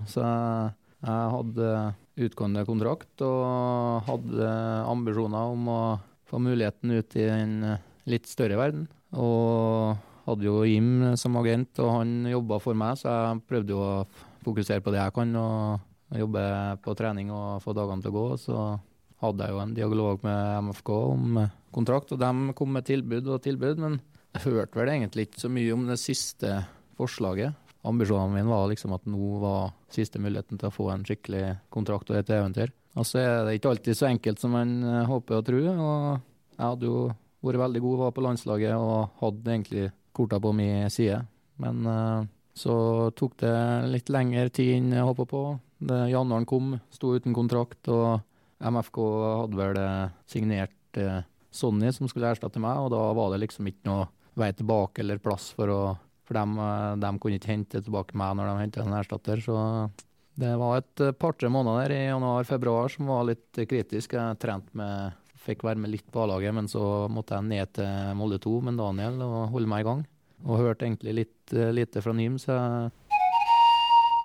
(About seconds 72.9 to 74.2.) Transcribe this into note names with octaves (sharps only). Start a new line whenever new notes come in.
G#5
F#5
A#5
G#5
A#5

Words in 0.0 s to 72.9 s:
Så jeg hadde utgående kontrakt og hadde ambisjoner om å få muligheten ut i en litt større verden. Og hadde jo Jim som agent, og han jobba for meg, så jeg prøvde jo å fokusere på det jeg kan. og jobbe på trening og få dagene til å gå. Så hadde jeg jo en dialog med MFK om kontrakt, og de kom med tilbud og tilbud. Men jeg hørte vel egentlig ikke så mye om det siste forslaget. Ambisjonen min var liksom at nå var siste muligheten til å få en skikkelig kontrakt og et eventyr. Og så er det ikke alltid så enkelt som man håper og tror. Og jeg hadde jo vært veldig god, var på landslaget og hadde egentlig korta på min side. Men uh, så tok det litt lengre tid enn jeg håpa på. Det, januaren kom, sto uten kontrakt, og MFK hadde vel signert eh, Sonny som skulle erstatte meg, og da var det liksom ikke noe vei tilbake eller plass for å For de, de kunne ikke hente tilbake meg når de hentet en erstatter, så det var et par-tre måneder i januar-februar som var litt kritisk. Jeg trent med Fikk være med litt på A-laget, men så måtte jeg ned til Molde 2 med Daniel og holde meg i gang. Og hørte egentlig litt lite fra Nym, så